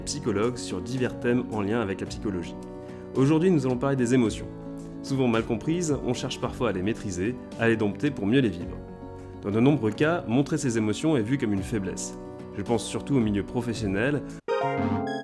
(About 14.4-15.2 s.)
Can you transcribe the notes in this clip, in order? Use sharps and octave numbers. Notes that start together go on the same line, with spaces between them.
G#4 A#4 C5 D#6 G6
C#3 A#4 F5
G2 A3 A#3 C4
A3
G#6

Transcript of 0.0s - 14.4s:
psychologue sur divers thèmes en lien avec la psychologie. Aujourd'hui, nous allons parler des émotions. Souvent mal comprises, on cherche parfois à les maîtriser, à les dompter pour mieux les vivre. Dans de nombreux cas, montrer ses émotions est vu comme une faiblesse. Je pense surtout au milieu professionnel,